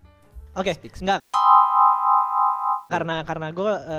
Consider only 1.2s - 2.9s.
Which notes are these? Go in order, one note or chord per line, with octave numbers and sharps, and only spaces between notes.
G5 G#5 B5 C6 D#6 E6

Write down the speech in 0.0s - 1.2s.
Oke, Speak, speak nggak